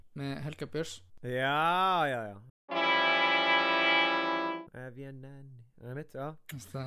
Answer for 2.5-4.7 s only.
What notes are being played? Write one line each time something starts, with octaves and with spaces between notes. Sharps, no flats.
E3 F3 G3 C#4 E4